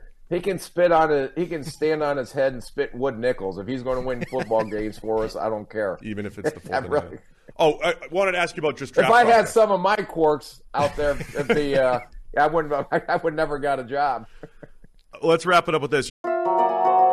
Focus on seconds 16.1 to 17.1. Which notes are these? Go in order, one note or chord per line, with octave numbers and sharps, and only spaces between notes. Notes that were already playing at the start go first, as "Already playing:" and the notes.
F4 E5
F#3
A#3 D5 F#5
G#5
F#4 C5
F#4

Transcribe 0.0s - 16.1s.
He can spit on it. He can stand on his head and spit wood nickels. If he's going to win football games for us, I don't care. Even if it's the fourth. really. Oh, I wanted to ask you about just. if I had some of my quirks out there, the uh, I wouldn't. I would never got a job. Let's wrap it up with this.